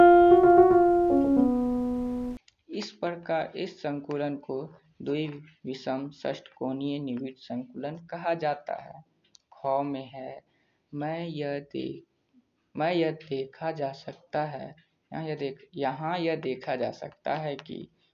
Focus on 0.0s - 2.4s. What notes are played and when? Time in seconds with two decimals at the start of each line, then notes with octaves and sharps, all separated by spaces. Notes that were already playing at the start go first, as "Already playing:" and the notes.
Already playing: F4
0.31 F#4
0.43 F4
0.57 F#4
0.70 F4
1.10 C#4
1.24 C#4
1.36 B3